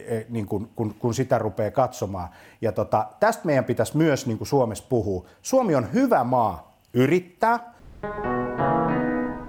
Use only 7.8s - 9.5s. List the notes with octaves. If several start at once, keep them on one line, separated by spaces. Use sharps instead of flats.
G#3
B2 F#4
C#3 E3 A#3
B3 D#4